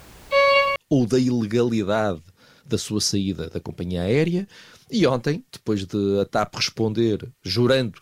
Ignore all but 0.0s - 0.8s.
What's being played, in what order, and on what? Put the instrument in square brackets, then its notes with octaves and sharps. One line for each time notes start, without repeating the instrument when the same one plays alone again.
[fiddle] C#5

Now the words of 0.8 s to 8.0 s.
ou da ilegalidade da sua saída da companhia aérea. E ontem, depois de a TAP responder, jurando